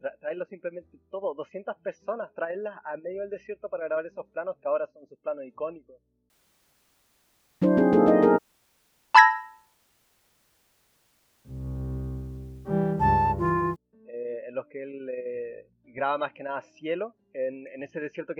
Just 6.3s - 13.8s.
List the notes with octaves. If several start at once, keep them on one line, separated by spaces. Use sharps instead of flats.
F#3 D4 E4 C5
C4 D#4 G#4
A#3 C4 D#4 F4 G#4 A4
D#4 D#5
B3 E4 G#4 A#4
A5 B5 E6 G#6 A#6
C2
E3 G3
C#2 G2 A5
E3 F4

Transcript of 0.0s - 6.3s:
traerlo simplemente todo, 200 personas, traerlas a medio del desierto para grabar esos planos que ahora son sus planos icónicos,